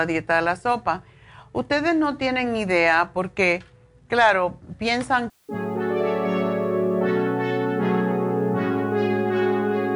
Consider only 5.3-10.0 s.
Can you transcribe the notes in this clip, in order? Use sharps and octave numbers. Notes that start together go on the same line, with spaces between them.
A2 F#3 A3 C#4 G#4
F#4 A4
D5
C#5 E5
A2 F#3 A3 C#4 A4 C#5
B2 F#3 A3 C#4 F#4 A4
F#4 A4
B2 F#3 A3 C#4 G#4
A2 G#3 C#4 F#4
G#4
A2 G#3 C#4 F#4
G#4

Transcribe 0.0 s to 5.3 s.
dieta de la sopa. Ustedes no tienen idea porque, claro, piensan